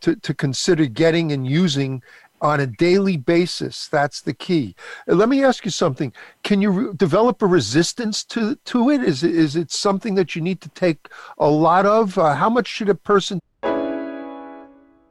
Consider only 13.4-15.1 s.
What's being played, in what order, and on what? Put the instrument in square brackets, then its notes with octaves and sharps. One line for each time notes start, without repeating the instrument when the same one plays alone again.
[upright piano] C#4 D4 E4 G#4 B4 C#5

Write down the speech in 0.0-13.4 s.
to, to consider getting and using on a daily basis. That's the key. Uh, let me ask you something. Can you re- develop a resistance to, to it? Is, it? is it something that you need to take a lot of? Uh, how much should a person